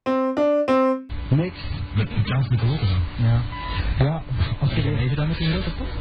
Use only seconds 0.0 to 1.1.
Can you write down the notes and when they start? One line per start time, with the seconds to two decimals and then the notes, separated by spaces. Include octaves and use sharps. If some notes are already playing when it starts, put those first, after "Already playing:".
0.06 C4
0.37 D4
0.68 C4